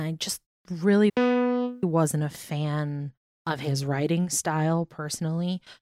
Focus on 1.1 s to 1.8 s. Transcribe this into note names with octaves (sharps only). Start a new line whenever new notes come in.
B3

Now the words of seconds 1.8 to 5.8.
wasn't a fan of his writing style personally.